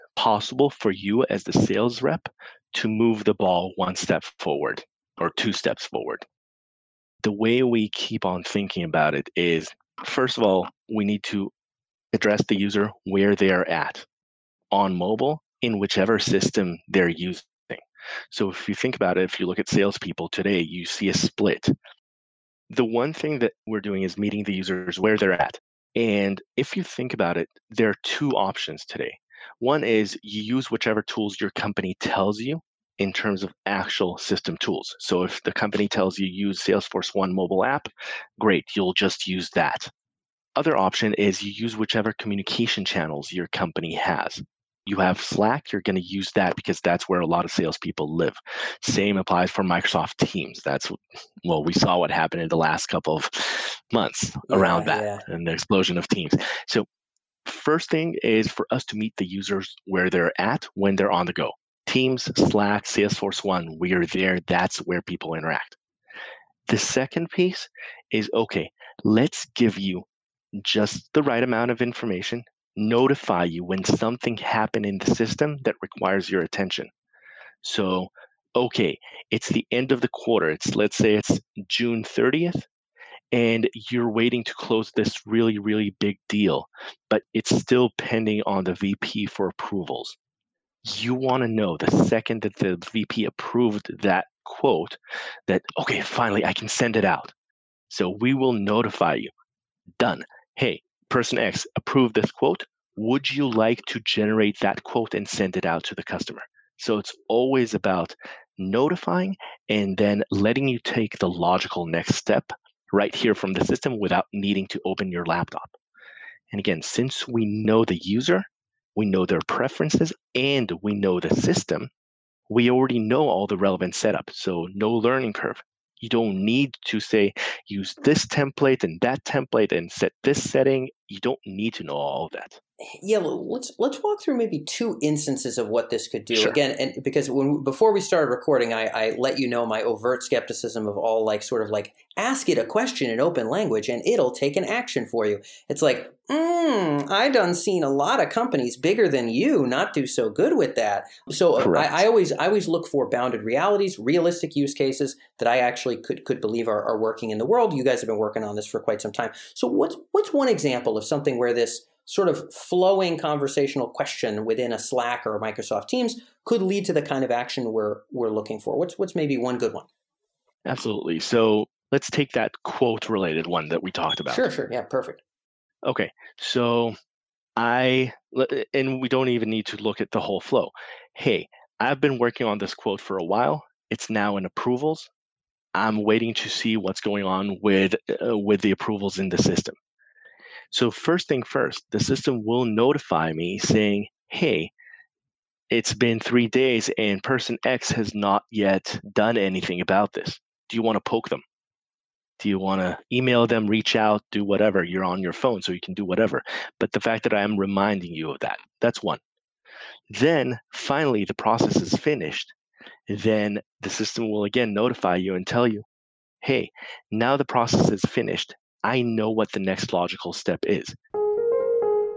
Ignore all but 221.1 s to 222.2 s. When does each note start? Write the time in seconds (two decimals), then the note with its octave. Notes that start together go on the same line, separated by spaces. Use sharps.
221.14 G#4
221.37 A#4
221.52 C5
221.60 A#4
221.82 G#4